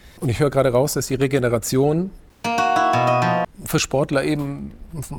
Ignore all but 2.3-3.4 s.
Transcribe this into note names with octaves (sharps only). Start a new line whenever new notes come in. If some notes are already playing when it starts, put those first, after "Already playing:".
A#3
F#4
E4
B2
D#5
F3